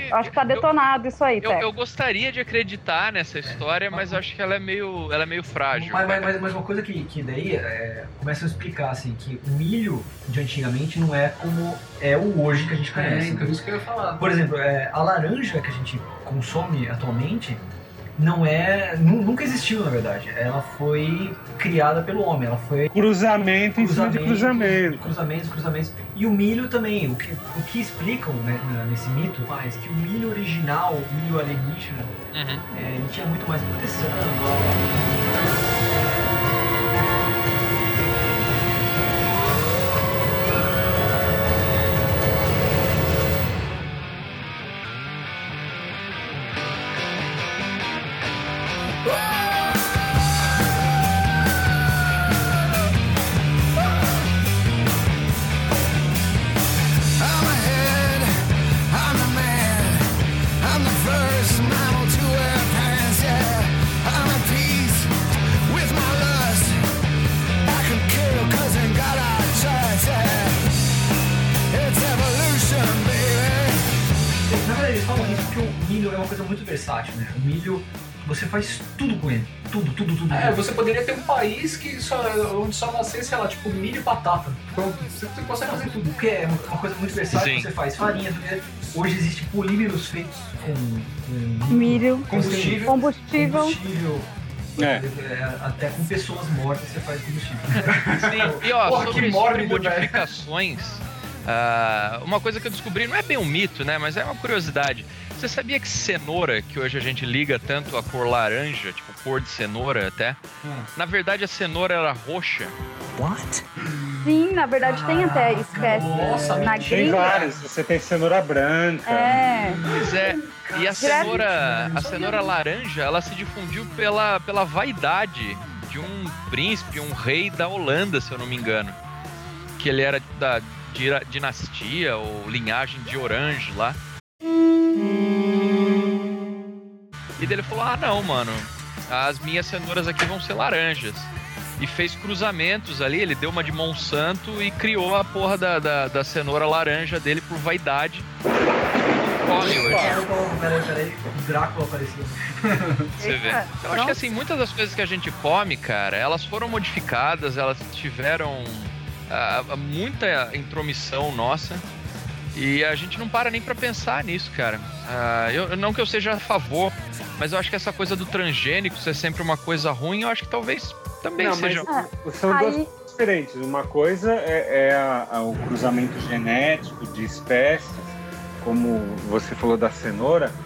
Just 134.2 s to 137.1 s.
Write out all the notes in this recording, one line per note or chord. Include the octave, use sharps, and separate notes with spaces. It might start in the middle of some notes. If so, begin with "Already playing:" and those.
E4
G3 G#3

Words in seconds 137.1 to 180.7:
E daí ele falou: Ah, não, mano, as minhas cenouras aqui vão ser laranjas. E fez cruzamentos ali, ele deu uma de Monsanto e criou a porra da, da, da cenoura laranja dele por vaidade. Come hoje. Peraí, peraí, o Drácula apareceu. Você vê. Eu acho que assim, muitas das coisas que a gente come, cara, elas foram modificadas, elas tiveram ah, muita intromissão nossa. E a gente não para nem pra pensar nisso, cara. Ah, eu, não que eu seja a favor, mas eu acho que essa coisa do transgênico ser sempre uma coisa ruim, eu acho que talvez também Não, mas seja. São Aí- duas coisas diferentes. Uma coisa é, é a- a- o cruzamento genético de espécies, como você falou da cenoura,